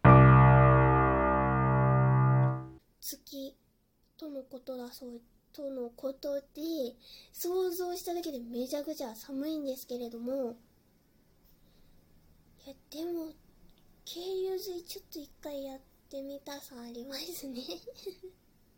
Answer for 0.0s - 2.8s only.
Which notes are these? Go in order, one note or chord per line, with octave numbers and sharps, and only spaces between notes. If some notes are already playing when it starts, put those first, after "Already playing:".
C2 D6